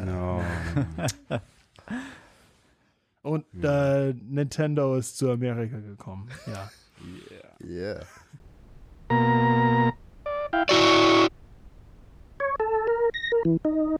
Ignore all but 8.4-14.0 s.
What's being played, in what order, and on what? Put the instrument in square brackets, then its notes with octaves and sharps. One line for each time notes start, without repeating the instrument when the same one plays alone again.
[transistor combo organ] B2 A#3 A#5
D5
E4 F5 G5
[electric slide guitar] E4 F#4 D5 [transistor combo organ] C#6
[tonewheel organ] C#5
A4
A#4
A#6
A#4
E3
D#4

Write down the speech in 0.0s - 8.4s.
No. Und äh, Nintendo ist zu Amerika gekommen. Ja. Yeah.